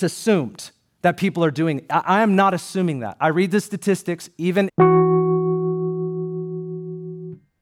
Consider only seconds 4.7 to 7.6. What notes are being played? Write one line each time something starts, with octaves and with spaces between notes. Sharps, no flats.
E3 F#4 C#6